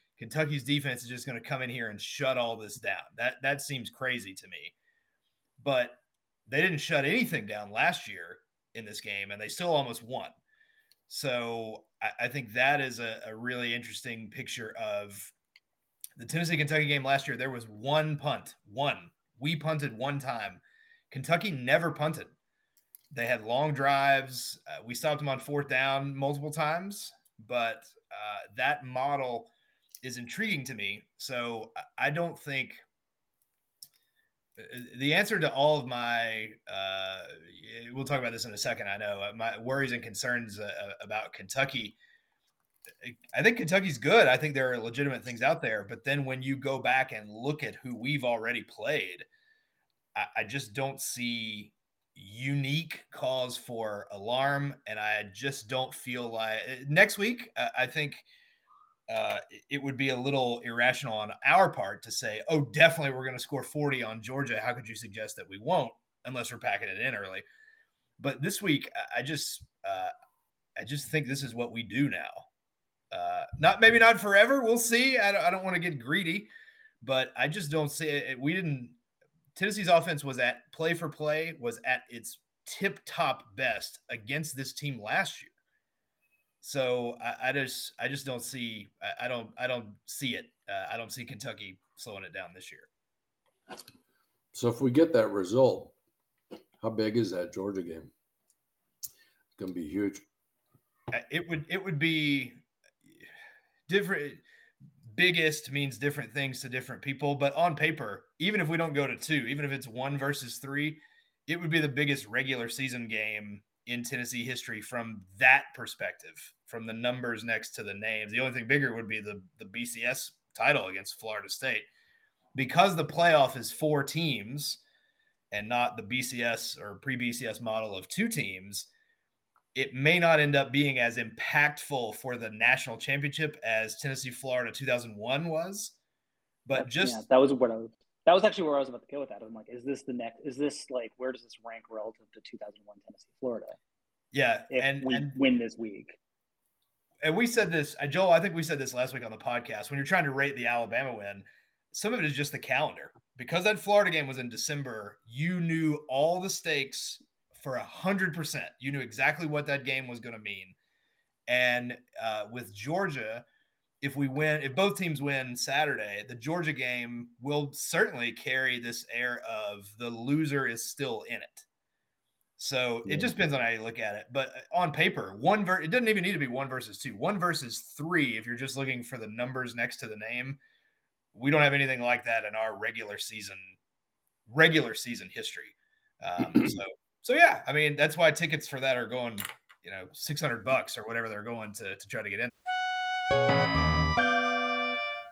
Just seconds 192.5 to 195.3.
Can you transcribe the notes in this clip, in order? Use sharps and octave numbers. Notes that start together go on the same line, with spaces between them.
F#5
B2 G#4 C#5
A1 B5
D#2 D6
B3 D5 F5 G6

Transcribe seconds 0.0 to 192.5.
Kentucky's defense is just going to come in here and shut all this down. That that seems crazy to me. But they didn't shut anything down last year in this game, and they still almost won. So I, I think that is a, a really interesting picture of the Tennessee Kentucky game last year. There was one punt, one. We punted one time. Kentucky never punted. They had long drives. Uh, we stopped them on fourth down multiple times, but uh, that model is intriguing to me. So I don't think the answer to all of my uh, we'll talk about this in a second. I know uh, my worries and concerns uh, about Kentucky. I think Kentucky's good. I think there are legitimate things out there, but then when you go back and look at who we've already played, I, I just don't see unique cause for alarm, and I just don't feel like next week. I think uh, it would be a little irrational on our part to say, "Oh, definitely we're going to score 40 on Georgia." How could you suggest that we won't unless we're packing it in early? But this week, I just, uh, I just think this is what we do now. Uh, not maybe not forever. We'll see. I don't, I don't want to get greedy, but I just don't see it. We didn't. Tennessee's offense was at play for play was at its tip top best against this team last year. So I, I just I just don't see I, I don't I don't see it. Uh, I don't see Kentucky slowing it down this year. So if we get that result, how big is that Georgia game? It's going to be huge. Uh, it would it would be different. Biggest means different things to different people, but on paper, even if we don't go to two, even if it's one versus three, it would be the biggest regular season game in Tennessee history from that perspective, from the numbers next to the names. The only thing bigger would be the the BCS title against Florida State. Because the playoff is four teams and not the BCS or pre-BCS model of two teams, it may not end up being as impactful for the national championship as Tennessee Florida 2001 was. But just yeah, that was what I was that was actually where I was about to go with that. I'm like, is this the next? Is this like where does this rank relative to 2001 Tennessee Florida? Yeah, and we and, win this week. And we said this, uh, Joel. I think we said this last week on the podcast. When you're trying to rate the Alabama win, some of it is just the calendar. Because that Florida game was in December, you knew all the stakes for a hundred percent. You knew exactly what that game was going to mean. And uh, with Georgia, if we win, if both teams win Saturday, the Georgia game will certainly carry this air of the loser is still in it. So yeah. it just depends on how you look at it. But uh, on paper, one ver- it doesn't even need to be one versus two. One versus three, if you're just looking for the numbers next to the name, we don't have anything like that in our regular season regular season history. Um, so so yeah, I mean that's why tickets for that are going, you know, six hundred bucks or whatever they're going to to try to get in